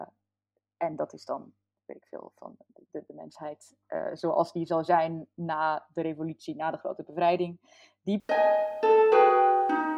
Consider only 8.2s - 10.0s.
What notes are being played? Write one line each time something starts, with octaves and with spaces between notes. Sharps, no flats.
D#5 G#5
A4
F#4 G#4 B4 G5
D#4